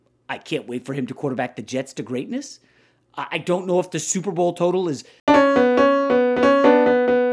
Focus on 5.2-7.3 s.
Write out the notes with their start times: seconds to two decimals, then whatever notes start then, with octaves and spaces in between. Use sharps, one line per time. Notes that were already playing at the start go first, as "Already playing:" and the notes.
5.28 D4
5.34 C#4
5.56 B3
5.77 C#4
6.10 B3
6.36 B3
6.43 C#4
6.64 B3 D4
6.86 B3
7.08 B3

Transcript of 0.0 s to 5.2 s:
I can't wait for him to quarterback the Jets to greatness. I don't know if the Super Bowl total is